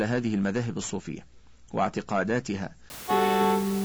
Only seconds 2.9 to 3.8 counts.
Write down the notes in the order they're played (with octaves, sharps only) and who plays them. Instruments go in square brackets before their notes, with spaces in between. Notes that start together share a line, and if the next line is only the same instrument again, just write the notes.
[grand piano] G3 [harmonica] F#4 A4
[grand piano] G3